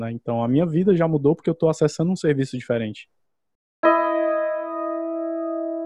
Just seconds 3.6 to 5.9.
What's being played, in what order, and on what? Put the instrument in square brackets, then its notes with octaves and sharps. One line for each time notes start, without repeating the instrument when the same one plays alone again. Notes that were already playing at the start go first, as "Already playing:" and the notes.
[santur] E4 D#5